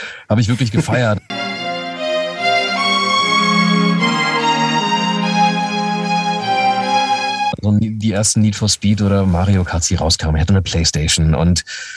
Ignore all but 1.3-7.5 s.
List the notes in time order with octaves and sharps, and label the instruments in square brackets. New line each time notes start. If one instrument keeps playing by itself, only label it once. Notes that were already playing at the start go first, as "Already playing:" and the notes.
Already playing: [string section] A#2 G3 C#4 F5
F3 C4
D#5
A#2 G3 C4 F5
C#6
F3 G#3 C#4
D#3 A#3 C#4 C6
A#5
F3 G#3 C4
G#5
F3 G#3 C4 G#5
G#5
A#2 G3 C4 G5
G#5